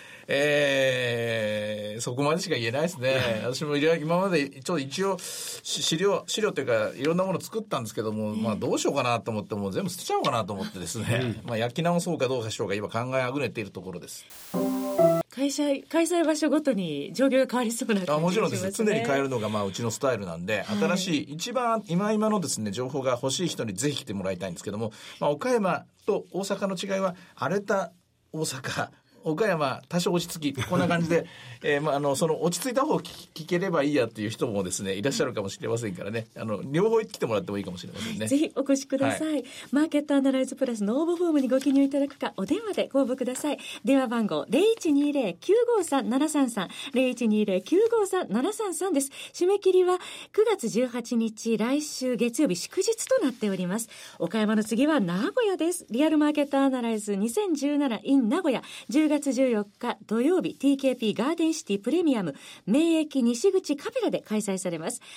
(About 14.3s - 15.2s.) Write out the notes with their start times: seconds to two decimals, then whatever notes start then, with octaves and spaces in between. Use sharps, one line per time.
14.53 G3 C4
14.98 E3 E5